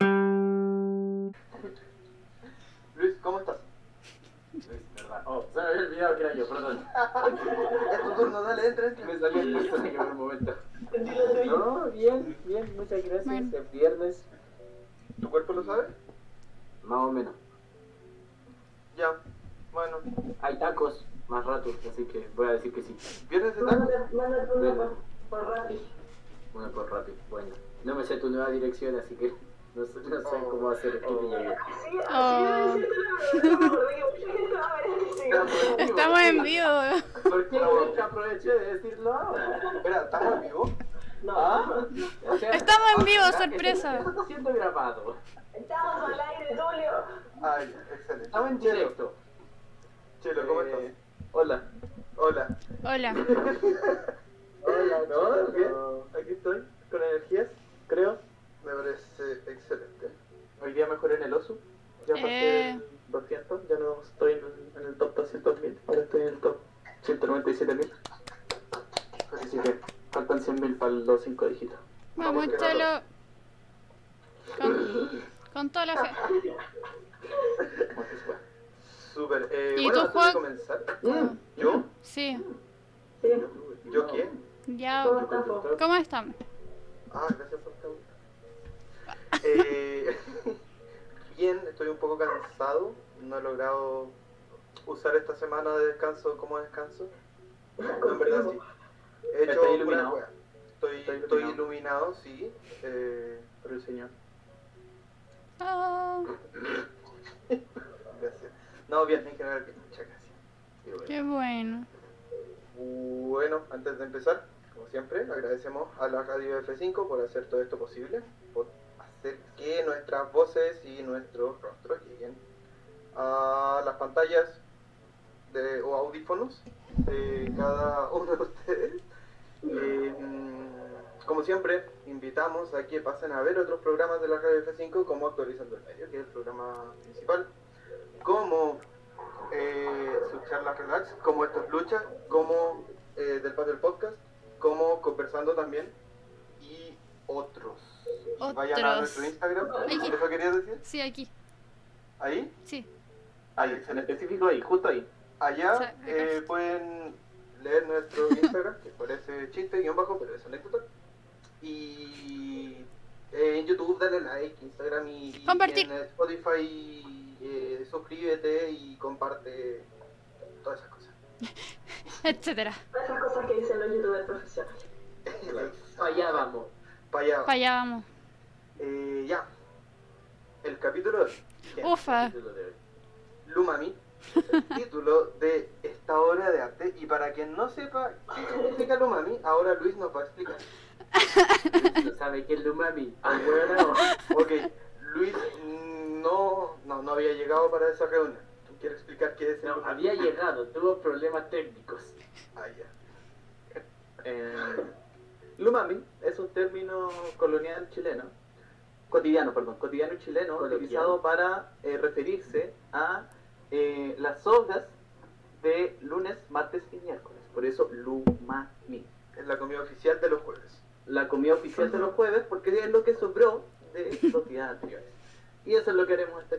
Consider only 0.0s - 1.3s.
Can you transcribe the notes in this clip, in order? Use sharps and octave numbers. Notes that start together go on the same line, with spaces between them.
G3